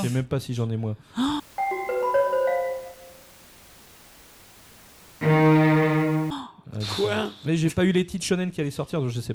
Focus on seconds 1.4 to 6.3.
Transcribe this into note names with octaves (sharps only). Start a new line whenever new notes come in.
G5
F#4
B4
B5
C#5
C5
F5
D#3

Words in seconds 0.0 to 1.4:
sais même pas si j'en ai moi.